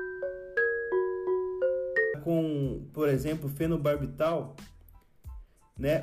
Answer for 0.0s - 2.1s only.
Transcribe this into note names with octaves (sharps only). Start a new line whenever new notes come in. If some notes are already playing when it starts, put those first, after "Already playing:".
Already playing: F#4 G6
C#5
A#4 G#6
F#4
F#4
C5
A4 A#6